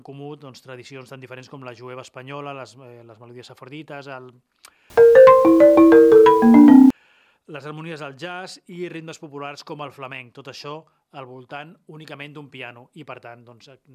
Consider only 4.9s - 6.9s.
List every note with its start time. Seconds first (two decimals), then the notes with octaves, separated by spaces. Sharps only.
4.97 A#4
5.15 C5
5.27 C6
5.45 E4
5.60 D5
5.77 E4
5.92 A#4
6.12 A4
6.26 B5
6.42 A#3
6.54 D4
6.68 C4